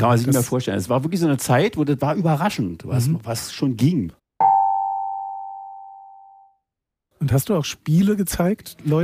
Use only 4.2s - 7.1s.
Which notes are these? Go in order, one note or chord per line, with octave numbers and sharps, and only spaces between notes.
G5 A5 A#5